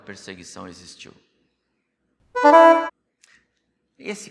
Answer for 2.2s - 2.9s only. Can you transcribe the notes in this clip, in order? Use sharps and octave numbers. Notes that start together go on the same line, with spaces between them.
B4
D4
E4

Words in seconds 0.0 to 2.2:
perseguição existiu.